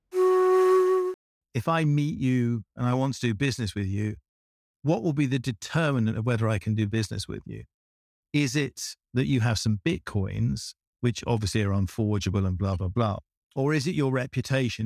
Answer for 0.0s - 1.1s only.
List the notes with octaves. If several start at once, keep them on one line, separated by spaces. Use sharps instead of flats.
F#4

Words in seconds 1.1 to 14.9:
if I meet you and I want to do business with you, what will be the determinant of whether I can do business with you? Is it that you have some bitcoins, which obviously are unforgeable and blah, blah, blah? Or is it your reputation?